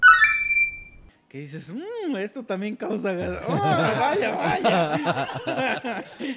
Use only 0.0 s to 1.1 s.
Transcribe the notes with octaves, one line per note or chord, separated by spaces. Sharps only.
F#6
E6
A#6
A6
D7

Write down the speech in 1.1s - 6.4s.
que dices, "Mm, esto también causa. ¡Oh, vaya, vaya!